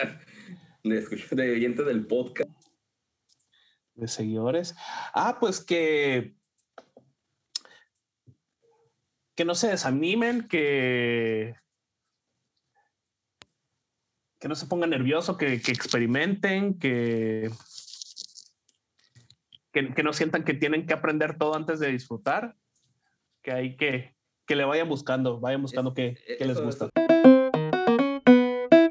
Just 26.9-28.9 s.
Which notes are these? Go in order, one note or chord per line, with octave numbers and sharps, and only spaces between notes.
E4
E4
C4
D#3
F#4
A#3
C#4
B3
E4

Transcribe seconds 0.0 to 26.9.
de, de oyentes del podcast. De seguidores. Ah, pues que que no se desanimen, que que no se pongan nerviosos, que, experimenten, que, que, no sientan que tienen que aprender todo antes de disfrutar, que hay que, que le vayan buscando, vayan buscando qué, les gusta.